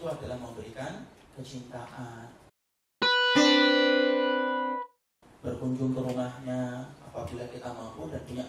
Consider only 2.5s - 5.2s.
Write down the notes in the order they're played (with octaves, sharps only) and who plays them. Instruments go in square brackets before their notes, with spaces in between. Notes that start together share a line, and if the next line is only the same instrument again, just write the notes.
[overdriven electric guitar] B4
[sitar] C4 D4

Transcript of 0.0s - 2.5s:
adalah memberikan kecintaan,